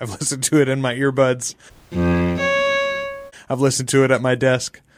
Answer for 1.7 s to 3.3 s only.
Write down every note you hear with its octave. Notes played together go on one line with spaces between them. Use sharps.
F2
C#5